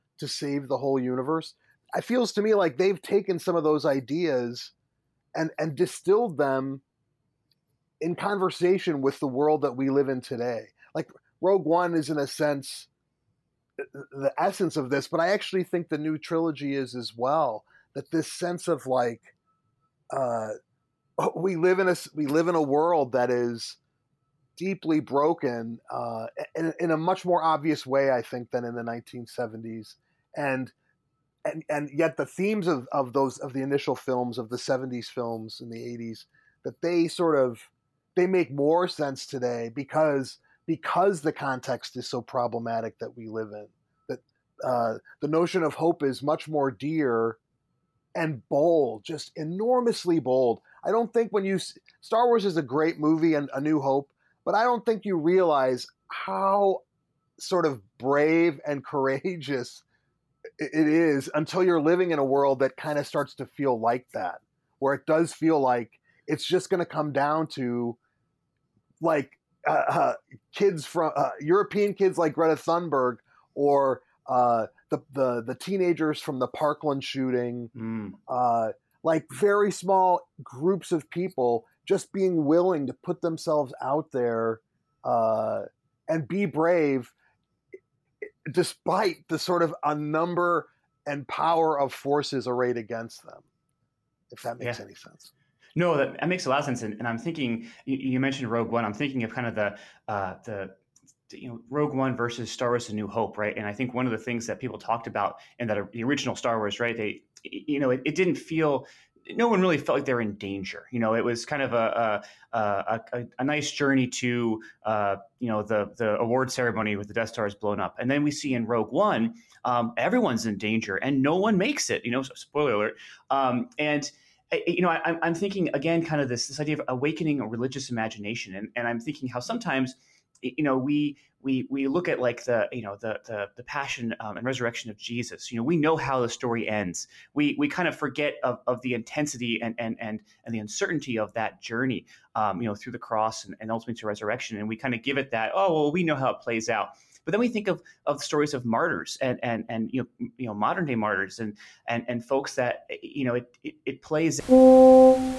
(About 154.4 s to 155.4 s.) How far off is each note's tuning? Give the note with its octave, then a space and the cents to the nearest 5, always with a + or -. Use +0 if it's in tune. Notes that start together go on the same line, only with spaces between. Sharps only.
C4 -15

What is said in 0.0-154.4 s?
to save the whole universe. It feels to me like they've taken some of those ideas and and distilled them in conversation with the world that we live in today. Like Rogue One is in a sense the essence of this, but I actually think the new trilogy is as well. That this sense of like uh, we live in a we live in a world that is deeply broken uh, in, in, a much more obvious way, I think, than in the 1970s. And and and yet the themes of, of those of the initial films of the 70s films in the 80s that they sort of they make more sense today because because the context is so problematic that we live in that uh, the notion of hope is much more dear and bold just enormously bold. I don't think when you star wars is a great movie and a new hope but i don't think you realize how sort of brave and courageous it is until you're living in a world that kind of starts to feel like that, where it does feel like it's just going to come down to like uh, uh, kids from uh, European kids like Greta Thunberg or uh, the, the the teenagers from the Parkland shooting, mm. like very small groups of people just being willing to put themselves out there uh, and be brave despite the sort of a number and power of forces arrayed against them. If that makes yeah. any sense. No, that, that, makes a lot of sense. And, and I'm thinking, you, you, mentioned Rogue One. I'm thinking of kind of the uh, the you know Rogue One versus Star Wars: A New Hope, right? And I think one of the things that people talked about in that the original Star Wars, right? They, you know, it, it didn't feel no one really felt like they're in danger. You know, it was kind of a a, a, a nice journey to uh, you know the the award ceremony with the Death Stars blown up, and then we see in Rogue One, um, everyone's in danger and no one makes it. You know, spoiler alert. Um, and you know, I, am thinking again, kind of this this idea of awakening a religious imagination, and, and I'm thinking how sometimes you know we we we look at like the you know the the, the passion um, and resurrection of Jesus. You know, we know how the story ends. We we kind of forget of, of the intensity and and and and the uncertainty of that journey. Um, you know, through the cross and, and ultimately to resurrection, and we kind of give it that. Oh well, we know how it plays out. But then we think of of stories of martyrs and and and you know you know modern day martyrs and and and folks that you know it it, it plays